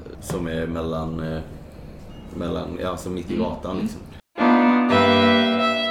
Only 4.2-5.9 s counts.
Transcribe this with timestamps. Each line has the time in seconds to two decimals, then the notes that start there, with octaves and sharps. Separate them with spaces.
4.37 B3 D4 D#4 F4
4.89 G2 A#3 G4 B4 E5
5.59 E5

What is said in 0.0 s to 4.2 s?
som är mellan, eh, mellan ja, alltså mitt i gatan liksom.